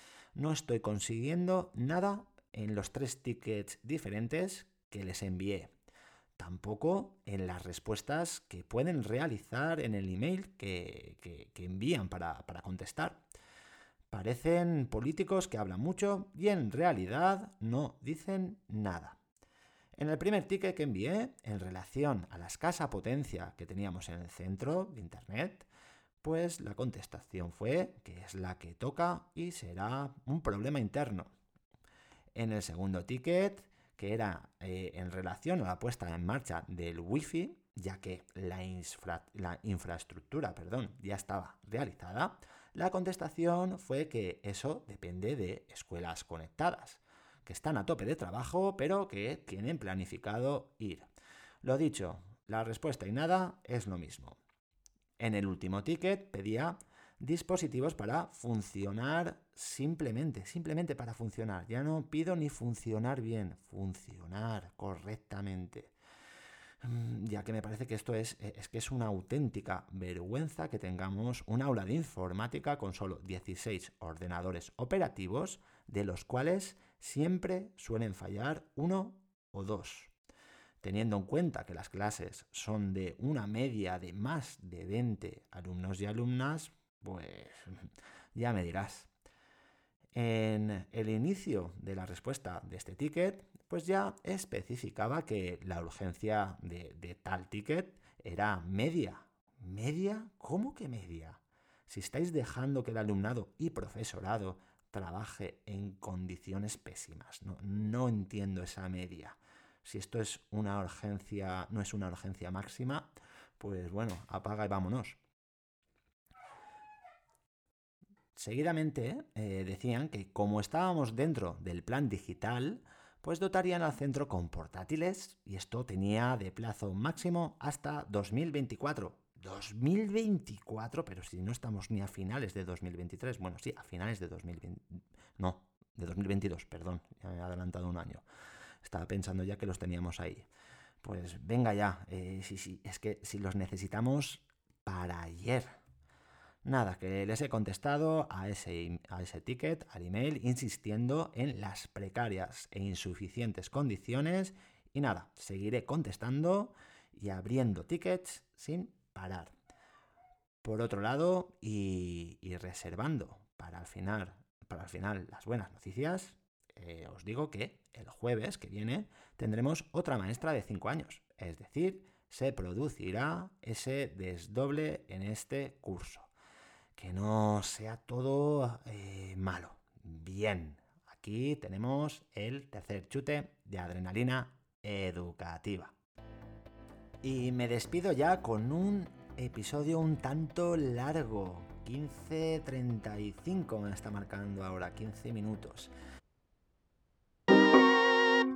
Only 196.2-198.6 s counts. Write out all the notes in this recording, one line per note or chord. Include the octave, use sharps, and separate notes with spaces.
G3 C4 D#4 A#4
C4 F#4 C#6